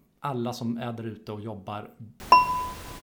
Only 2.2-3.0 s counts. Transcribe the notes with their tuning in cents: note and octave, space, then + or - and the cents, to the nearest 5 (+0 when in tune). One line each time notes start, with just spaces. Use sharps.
B5 +20